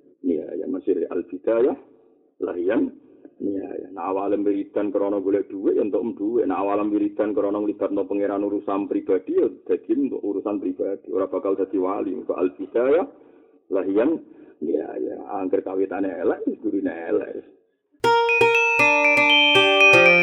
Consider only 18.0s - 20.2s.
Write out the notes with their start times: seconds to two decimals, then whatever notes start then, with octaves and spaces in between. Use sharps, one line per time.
18.04 A#4
18.29 D#7
18.41 A#4
18.55 E7
18.79 D4 D#7
19.05 D7
19.17 D4
19.30 G7
19.55 G4 E7
19.81 D#7
19.93 F3
20.06 D7